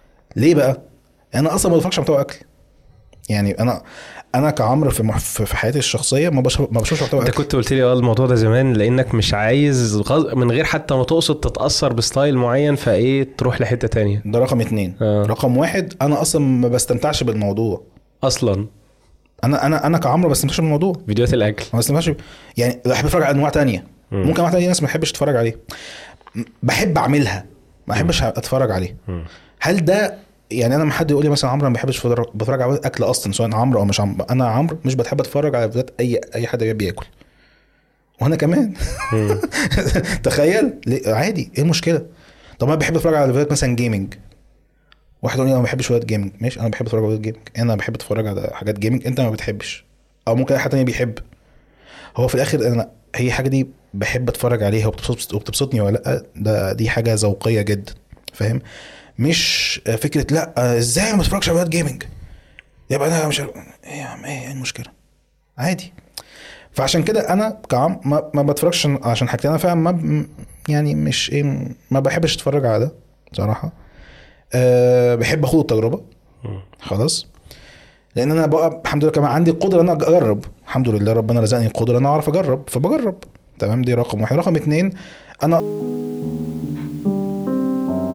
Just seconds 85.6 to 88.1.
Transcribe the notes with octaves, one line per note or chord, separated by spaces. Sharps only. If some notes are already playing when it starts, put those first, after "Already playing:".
Already playing: D#3 G#3
B3
D#2
D3
G3
C4
F#2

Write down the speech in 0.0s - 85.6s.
ليه بقى؟ أنا أصلا ما بتفرجش محتوى أكل. يعني أنا أنا كعمرو في مح- في حياتي الشخصية ما بشوف ما بشوفش محتوى أنت كنت قلت لي آه الموضوع ده زمان لأنك مش عايز غز... من غير حتى ما تقصد تتأثر بستايل معين فإيه تروح لحتة تانية. ده رقم اتنين. آه. رقم واحد أنا أصلا ما بستمتعش بالموضوع. أصلا. أنا أنا أنا كعمرو ما بستمتعش بالموضوع. فيديوهات الأكل. ما بستمتعش. ب- يعني بحب أتفرج على أنواع تانية. مم. ممكن أنواع تانية ناس ما بحبش أتفرج عليه. بحب أعملها. ما بحبش أتفرج عليه. هل ده يعني أنا لما حد يقول لي مثلا عمرو ما بحبش بتفرج على أكل أصلا سواء عمرو أو مش عمرو أنا عمرو مش بحب أتفرج على فيديوهات اي أي حد بياكل. وأنا كمان. تخيل؟ عادي. إيه المشكلة؟ طب أنا بحب أتفرج على فيديوهات مثلا gaming واحد يقول لي أنا ما بحبش فيديوهات gaming ماشي أنا بحب أتفرج على فيديوهات gaming أنا بحب أتفرج على حاجات gaming أنت ما بتحبش. أو ممكن حد تاني بيحب. هو في الآخر أنا هي حاجة دي بحب أتفرج عليها وبتبسط وبتبسطني ولا لأ؟ ده دي حاجة ذوقية جدا فاهم؟ مش فكرة لأ إزاي ما بتفرجش على فيديوهات gaming يبقى أنا مش إيه يا عم إيه المشكلة؟ عادي. فعشان كده أنا كعم ما, ما بتفرجش عشان حاجتين. أنا فعلا ما يعني مش إيه ما بحبش أتفرج على ده بصراحه أه بحب اخد التجربة. خلاص. لأن أنا بقى الحمد لله كمان عندي القدرة إن أنا أجرب. الحمد لله ربنا رزقني القدرة إن أنا أعرف أجرب فبجرب. تمام؟ دي رقم واحد. رقم اتنين أنا